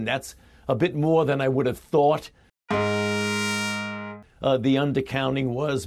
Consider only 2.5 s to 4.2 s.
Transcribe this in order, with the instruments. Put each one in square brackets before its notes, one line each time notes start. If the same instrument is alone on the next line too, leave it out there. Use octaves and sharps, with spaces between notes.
[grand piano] G#2 G#3 [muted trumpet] A#4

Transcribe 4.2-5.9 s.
uh, the undercounting was.